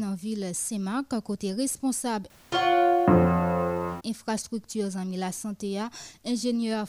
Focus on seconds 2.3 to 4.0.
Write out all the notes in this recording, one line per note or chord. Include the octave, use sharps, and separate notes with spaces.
F4 C#5 F#5
F2